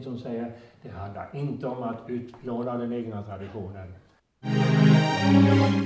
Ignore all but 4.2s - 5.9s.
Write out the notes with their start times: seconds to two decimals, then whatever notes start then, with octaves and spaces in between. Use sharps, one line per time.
4.41 C3 D#3 G#3 G5 A#5
4.74 G5 A#5
5.08 G#2 G3 C#4
5.41 G#5 C6